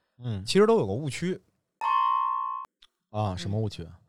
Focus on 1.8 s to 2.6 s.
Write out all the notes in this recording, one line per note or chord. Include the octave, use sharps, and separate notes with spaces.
A5 A#5 C6 C#6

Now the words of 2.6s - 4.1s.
啊，什么误区？